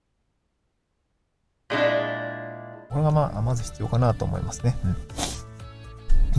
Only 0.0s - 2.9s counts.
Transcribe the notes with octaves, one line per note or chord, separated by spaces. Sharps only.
A#2 G#3 D4 E4